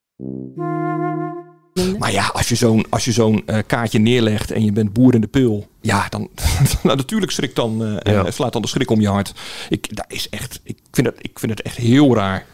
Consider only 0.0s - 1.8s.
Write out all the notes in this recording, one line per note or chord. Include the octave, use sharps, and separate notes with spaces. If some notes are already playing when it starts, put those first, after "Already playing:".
C2
D#3 F4